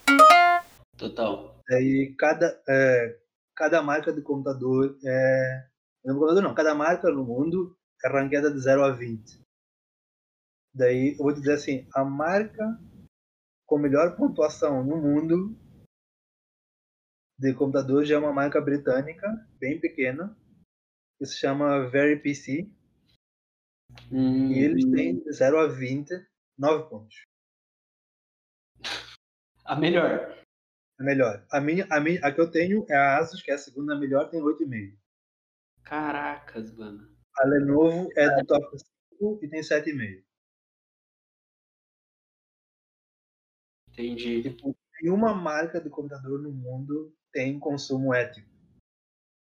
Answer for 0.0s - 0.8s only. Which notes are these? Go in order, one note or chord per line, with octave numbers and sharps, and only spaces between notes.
C#4
D#5
F4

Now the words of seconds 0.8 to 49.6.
total. Aí cada, é, cada marca de computador é. Não, computador não, cada marca no mundo é ranqueada de 0 a 20. Daí eu vou dizer assim, a marca com melhor pontuação no mundo de computador já é uma marca britânica, bem pequena, que se chama Very PC. Hum. E eles têm de 0 a 20, 9 pontos. A melhor. A melhor. A, minha, a, minha, a que eu tenho é a Asus, que é a segunda melhor, tem 8,5. Caracas, mano. A Lenovo é do top 5 e tem 7,5. Entendi. Tipo, nenhuma marca de computador no mundo tem consumo ético.